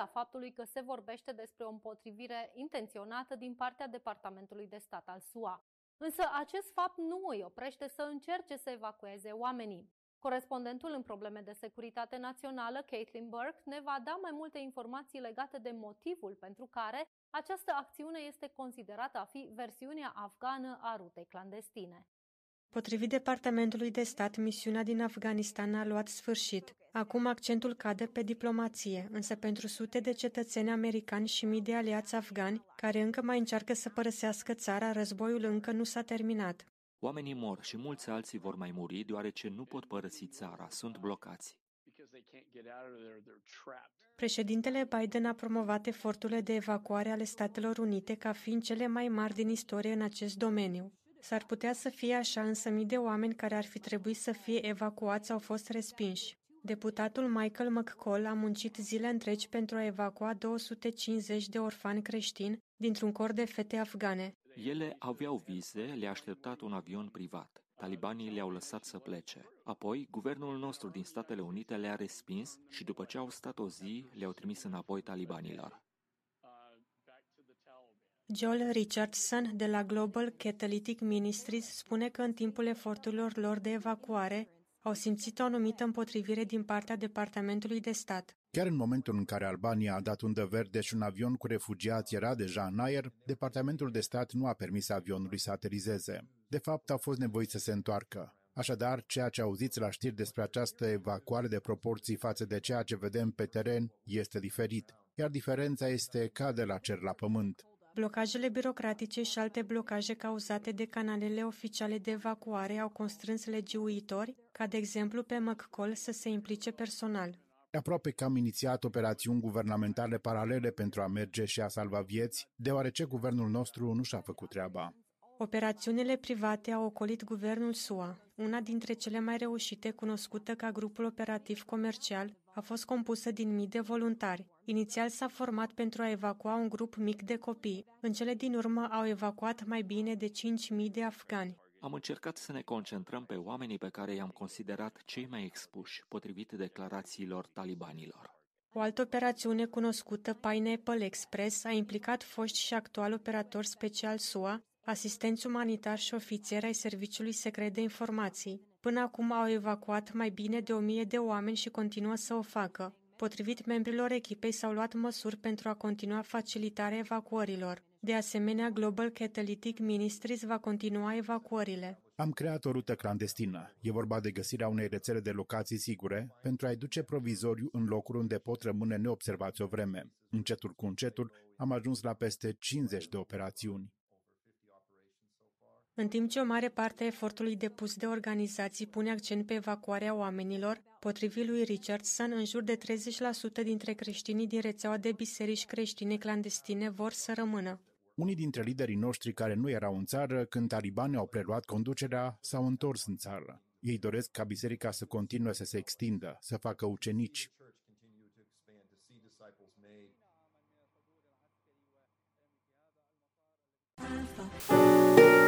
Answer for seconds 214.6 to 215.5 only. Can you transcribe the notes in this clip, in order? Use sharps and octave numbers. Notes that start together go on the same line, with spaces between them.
B2 F#3 D4 G#4
A#4